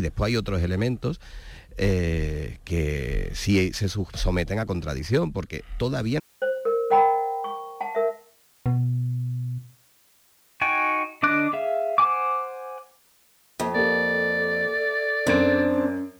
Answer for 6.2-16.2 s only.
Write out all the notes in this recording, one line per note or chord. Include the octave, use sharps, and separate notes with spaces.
C5
A#4
A#4 D#5 F#5 G5 A#5 B5
C#6
F#5 A5
A#4 E5
B2
D#4 F#4 G5 G#5
D3 D4 D#5 D6 F#6
G#4 E5 F5
C5 F#5 G#5 D6
F2 A#3
A#3 G4 A4 D5
F#2 C4 D4 G#6 D7
C#4